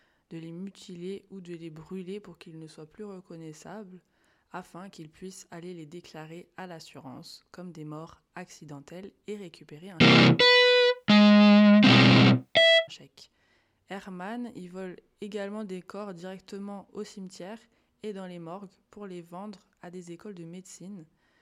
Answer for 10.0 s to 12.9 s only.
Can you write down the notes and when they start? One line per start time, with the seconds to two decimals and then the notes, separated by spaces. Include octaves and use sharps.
10.01 C3 E3 G3 A#3
10.40 B4
11.10 G#3
11.84 B2 G3 G#3 C4
12.57 E5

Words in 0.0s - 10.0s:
de les mutiler ou de les brûler pour qu'ils ne soient plus reconnaissables, afin qu'ils puissent aller les déclarer à l'assurance comme des morts accidentelles et récupérer un